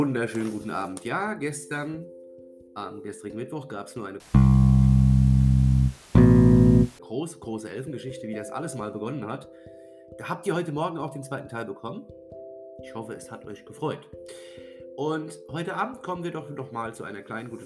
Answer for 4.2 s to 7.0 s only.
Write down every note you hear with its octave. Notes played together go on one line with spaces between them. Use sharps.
C2
A1 B2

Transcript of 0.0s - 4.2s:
wunderschönen guten Abend. Ja, gestern, am gestrigen Mittwoch, gab es nur eine